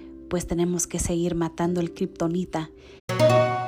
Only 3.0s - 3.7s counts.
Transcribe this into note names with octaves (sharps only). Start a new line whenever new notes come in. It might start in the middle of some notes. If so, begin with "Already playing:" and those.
F#3
D#4
F#4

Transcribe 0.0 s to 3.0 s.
pues tenemos que seguir matando el kriptonita